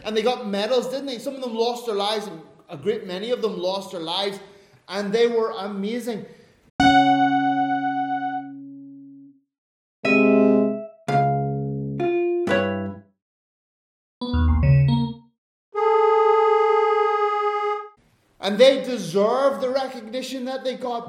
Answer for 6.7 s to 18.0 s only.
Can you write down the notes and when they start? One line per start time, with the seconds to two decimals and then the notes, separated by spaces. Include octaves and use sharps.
6.80 C#4 F#5
10.05 C3 G#3 E5 D#7
11.08 C#2 F5
12.00 F4
12.47 G2 E4 B4 C#5
14.21 B3
14.33 D#2
14.48 A#1
14.63 C#3
14.88 A#3
15.75 G#4 A4